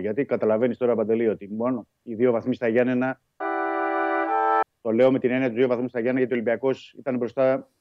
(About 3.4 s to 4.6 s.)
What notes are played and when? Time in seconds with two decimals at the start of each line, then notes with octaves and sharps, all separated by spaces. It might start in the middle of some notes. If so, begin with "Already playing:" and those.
Already playing: E4 G4 D5 F#5
4.24 E4 A4 D5 G5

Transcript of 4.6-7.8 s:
το λέω με την έννοια του δύο βαθμού στα Γιάννενα, γιατί ο Ολυμπιακός ήταν μπροστά